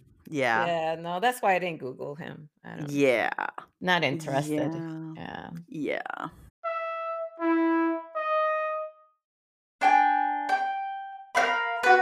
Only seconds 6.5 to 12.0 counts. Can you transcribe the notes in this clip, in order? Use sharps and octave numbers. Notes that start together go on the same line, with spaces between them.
E5
E4
D#5
D4 G5 G#5
G5
A#4 C5 F5 B5
F#4 B4